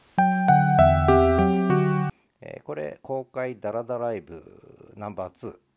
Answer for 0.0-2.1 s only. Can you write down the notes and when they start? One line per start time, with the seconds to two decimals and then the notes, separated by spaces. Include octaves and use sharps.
0.18 F#3 G5
0.48 D3 F#5
0.78 E2 E5
1.08 C4 G4
1.39 F#3 G4
1.70 D3 F#4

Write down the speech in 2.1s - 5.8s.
えー、これ公開ダラダライブナンバー2